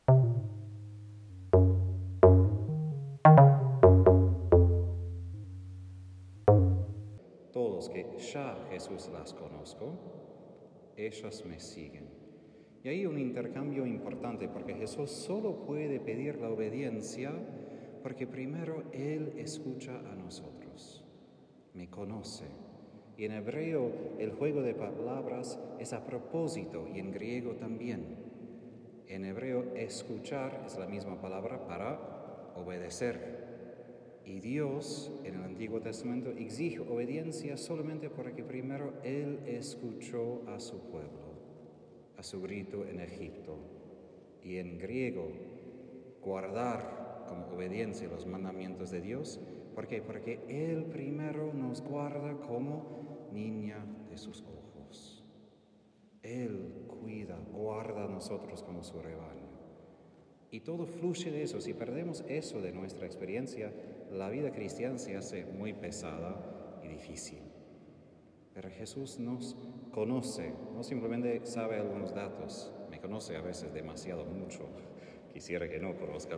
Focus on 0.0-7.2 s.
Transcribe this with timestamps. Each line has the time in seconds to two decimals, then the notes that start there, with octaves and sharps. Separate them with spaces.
0.08 C3
0.23 A#2
0.39 G#2
1.30 F#2
1.53 F#2
2.23 F#2
2.46 G#2
2.69 D#3
2.92 C#3
3.25 D#3
3.38 C#3
3.60 C3
3.83 F#2
4.06 F#2
4.29 F2
4.52 F2
5.34 G#2
5.44 F#2
6.36 G#2
6.48 G#2
6.59 F#2
6.82 G#2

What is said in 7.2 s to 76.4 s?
todos que ya Jesús las conozco, ellas me siguen. Y hay un intercambio importante porque Jesús solo puede pedir la obediencia porque primero Él escucha a nosotros, me conoce. Y en hebreo el juego de palabras es a propósito y en griego también. En hebreo escuchar es la misma palabra para obedecer. Y Dios en el Antiguo Testamento exige obediencia solamente porque primero Él escuchó a su pueblo su grito en Egipto. Y en griego, guardar como obediencia los mandamientos de Dios. ¿Por qué? Porque Él primero nos guarda como niña de sus ojos. Él cuida, guarda a nosotros como su rebaño. Y todo fluye de eso. Si perdemos eso de nuestra experiencia, la vida cristiana se hace muy pesada y difícil. Pero Jesús nos conoce, no simplemente sabe algunos datos, me conoce a veces demasiado mucho. Quisiera que no conozca